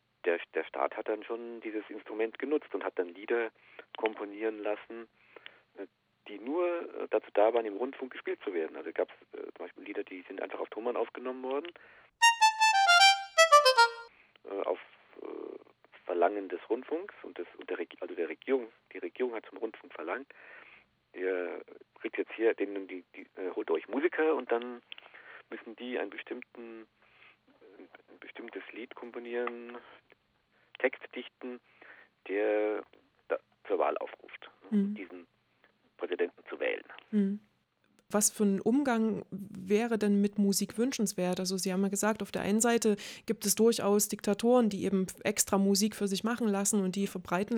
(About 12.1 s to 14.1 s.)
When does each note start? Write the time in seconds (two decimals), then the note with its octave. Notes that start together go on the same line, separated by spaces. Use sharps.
12.22 A#5
12.42 A5
12.61 A5
12.73 G5
12.87 F5
12.99 G5
13.38 E5
13.52 D5
13.65 C5
13.78 A#4